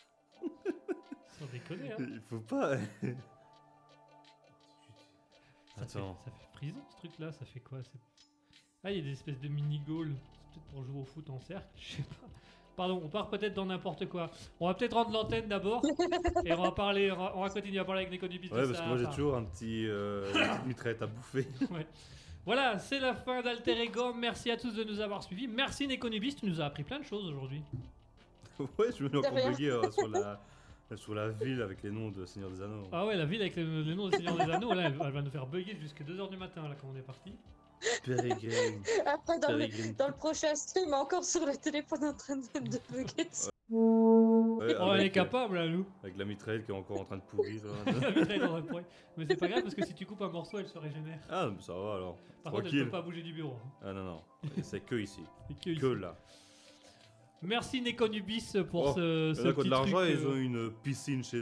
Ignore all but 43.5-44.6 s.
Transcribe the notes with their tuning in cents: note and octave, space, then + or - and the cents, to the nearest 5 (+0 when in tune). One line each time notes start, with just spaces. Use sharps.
A3 +40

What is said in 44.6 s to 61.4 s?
Ouais, Oh, elle est capable, là, Lou. avec la mitraillette qui est encore en train de pourrir. La mitraille. Mais c'est pas grave parce que si tu coupes un morceau, elle se régénère. ah, mais ça va alors. Par contre, elle Tranquille. peut pas bouger du bureau. Ah non, non. C'est que ici. Que ici. Là. Merci Nekonubis pour Oh, ce, ce petit de l'argent ils euh, ont une piscine chez